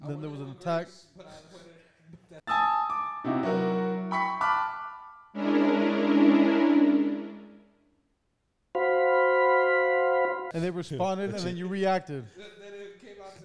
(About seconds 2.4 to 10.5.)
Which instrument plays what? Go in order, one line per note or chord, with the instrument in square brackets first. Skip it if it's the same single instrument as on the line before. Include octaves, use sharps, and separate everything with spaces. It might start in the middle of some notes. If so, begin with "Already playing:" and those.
[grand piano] G#5 A5 D#6 E6 A6
D6
C3 D#4 E4 F#4
F#3 E4 F#4 A#4
G5 B5 C#6 B6
A5 B5 D6 F6 F#6
[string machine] G#3 C#4 D4 E4 A#4
[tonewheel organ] F#4 C5 F5 B5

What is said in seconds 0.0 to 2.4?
I then there was an attack, grace, but I went in-